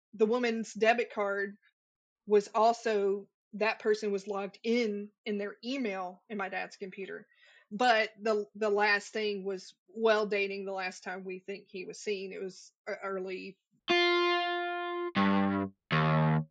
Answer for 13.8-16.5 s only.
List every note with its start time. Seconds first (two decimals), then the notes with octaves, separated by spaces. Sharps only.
13.90 F4
15.17 G2
15.92 D#2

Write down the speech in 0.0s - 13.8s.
the woman's debit card was also that person was logged in in their email in my dad's computer but the the last thing was well dating the last time we think he was seen it was e- early